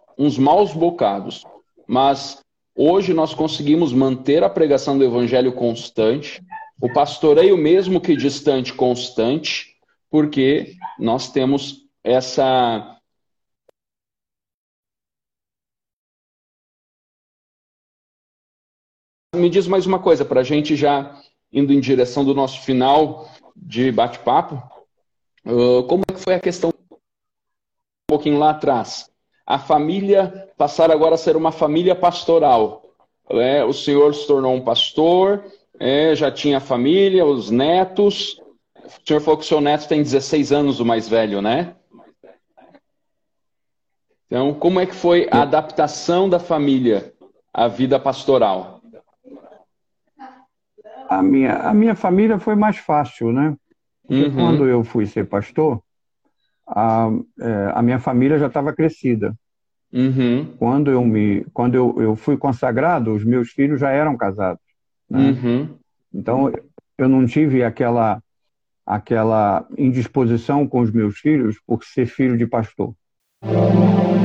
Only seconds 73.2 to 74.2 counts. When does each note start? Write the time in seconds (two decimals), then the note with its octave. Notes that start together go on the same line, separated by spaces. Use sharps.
73.41 A2 F3 G3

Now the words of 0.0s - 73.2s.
uns maus bocados. Mas hoje nós conseguimos manter a pregação do evangelho constante, o pastoreio mesmo que distante constante, porque nós temos essa Me diz mais uma coisa, para a gente já indo em direção do nosso final de bate-papo, uh, como é que foi a questão pouquinho lá atrás. A família passar agora a ser uma família pastoral. É, o senhor se tornou um pastor, é, já tinha família, os netos. O senhor falou que o seu neto tem 16 anos, o mais velho, né? Então, como é que foi a adaptação da família à vida pastoral? A minha, a minha família foi mais fácil, né? Uhum. quando eu fui ser pastor, a, é, a minha família já estava crescida. Uhum. Quando eu me, quando eu, eu fui consagrado, os meus filhos já eram casados. Né? Uhum. Então eu não tive aquela aquela indisposição com os meus filhos por ser filho de pastor,